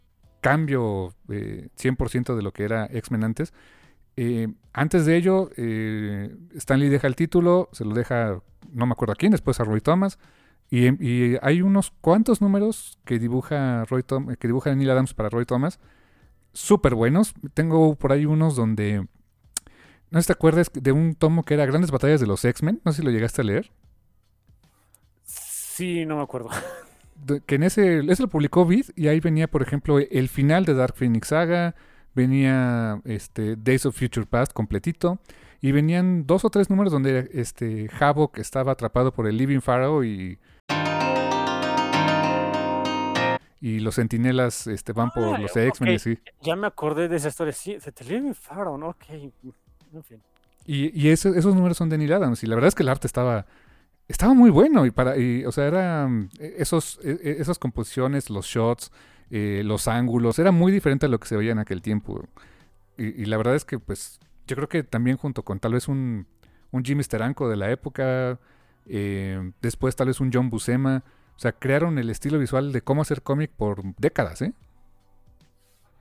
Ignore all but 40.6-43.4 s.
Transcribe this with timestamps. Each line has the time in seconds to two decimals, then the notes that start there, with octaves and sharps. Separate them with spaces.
40.69 G2 D#3 G3 F4
40.85 D#4
41.00 C4
41.16 D#4
41.31 G4
41.47 F4
41.62 D#4
41.77 D#4
41.93 G2 D#3 G3 F4
42.08 D#4
42.23 C4
42.54 D#4
42.85 D#4
43.15 A#2 F3 A#3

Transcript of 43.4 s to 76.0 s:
y los sentinelas este, van por los X-Men y Ya me acordé de esa historia. Sí, se te lee Pharaoh, ok. En fin. Y, y esos números son de Neil Adams. Y la verdad es que el arte estaba estaba muy bueno. Y para y, o sea, eran esos, e, e, esas composiciones, los shots, eh, los ángulos, era muy diferente a lo que se veía en aquel tiempo. Y, y, la verdad es que, pues, yo creo que también junto con tal vez un, un Jimmy Steranko de la época, eh, después tal vez un John Buscema. O sea, crearon el estilo visual de cómo hacer cómic por décadas, ¿eh?